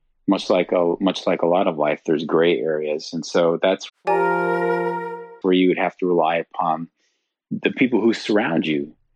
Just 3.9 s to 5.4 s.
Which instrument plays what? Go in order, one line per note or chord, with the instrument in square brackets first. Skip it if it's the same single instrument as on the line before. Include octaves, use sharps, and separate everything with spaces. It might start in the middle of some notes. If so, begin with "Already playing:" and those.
[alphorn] F3 [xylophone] G4 D5 G#5 [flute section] A#4